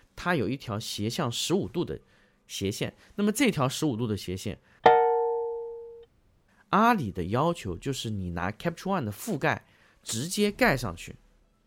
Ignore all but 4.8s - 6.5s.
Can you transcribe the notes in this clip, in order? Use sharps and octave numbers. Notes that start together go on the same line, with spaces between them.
A#4 D#5 F#5 A5